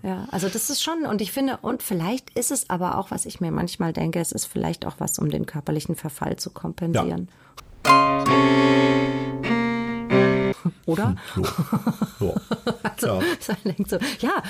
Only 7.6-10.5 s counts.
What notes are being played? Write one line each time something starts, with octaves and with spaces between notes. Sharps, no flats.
C#3 D#5 F5 C6
C3 C#4 A4 C#5
A#3
C3 G3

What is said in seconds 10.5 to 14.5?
Oder? So. So. Also, Ja. man so, ja,